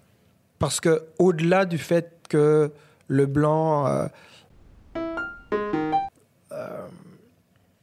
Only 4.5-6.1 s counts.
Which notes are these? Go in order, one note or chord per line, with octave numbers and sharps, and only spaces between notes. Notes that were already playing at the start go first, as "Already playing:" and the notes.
E4
F6
G#3
D#3
G5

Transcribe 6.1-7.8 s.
euh,